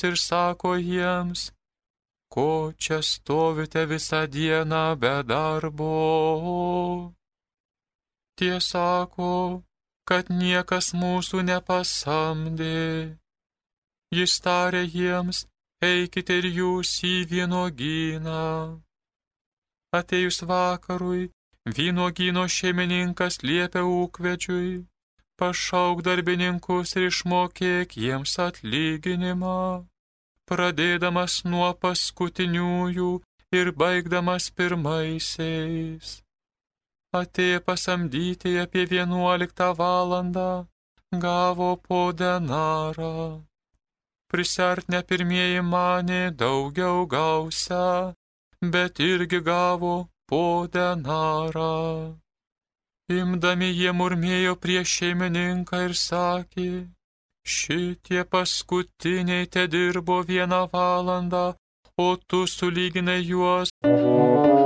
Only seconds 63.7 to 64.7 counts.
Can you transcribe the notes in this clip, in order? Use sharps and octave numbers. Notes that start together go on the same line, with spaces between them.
B2 D4
B2
D3
D3
C#3 D4